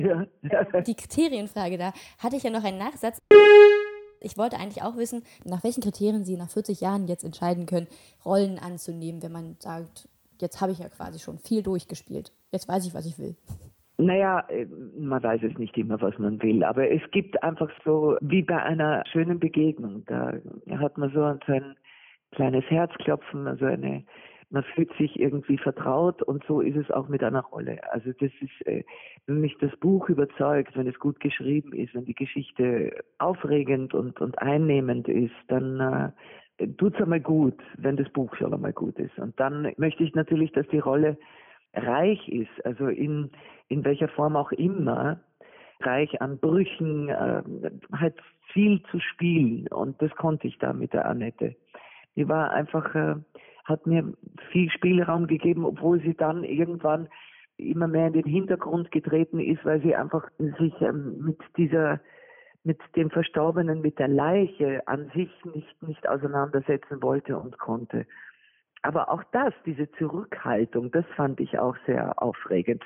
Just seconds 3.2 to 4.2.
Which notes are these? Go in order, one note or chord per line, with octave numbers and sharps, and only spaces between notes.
G#4